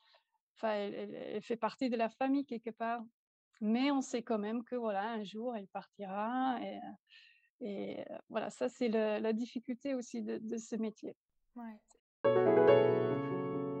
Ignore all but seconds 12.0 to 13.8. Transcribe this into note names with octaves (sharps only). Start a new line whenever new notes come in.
B2 A4 C#5
F#4 A4
F#3 E4 G#4
G#4 B4
B2 A4 C#5
F#3
C#3
F#3
C#3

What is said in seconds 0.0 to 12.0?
enfin, elle, fait partie de la famille quelque part. Mais on sait quand même que voilà, un jour elle partira et, et voilà, ça c'est la difficulté aussi de, ce métier. Ouais.